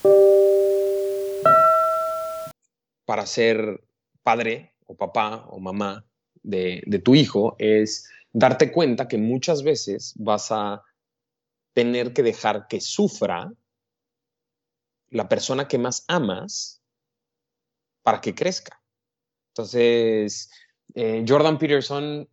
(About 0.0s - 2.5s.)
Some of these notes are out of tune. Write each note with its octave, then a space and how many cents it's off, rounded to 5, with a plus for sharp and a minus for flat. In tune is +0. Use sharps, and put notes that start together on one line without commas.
G4 +0 D5 +25
E5 -35 E6 +35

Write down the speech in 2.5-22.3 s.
para ser padre o papá o mamá de, de tu hijo es darte cuenta que muchas veces vas a tener que dejar que sufra la persona que más amas para que crezca. Entonces, eh, Jordan Peterson,